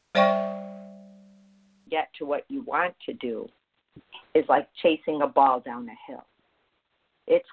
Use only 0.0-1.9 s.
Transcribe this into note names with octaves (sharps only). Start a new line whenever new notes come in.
G3 C5 D5 E5 G5 C#6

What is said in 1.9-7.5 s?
get to what you want to do is like chasing a ball down a hill. It's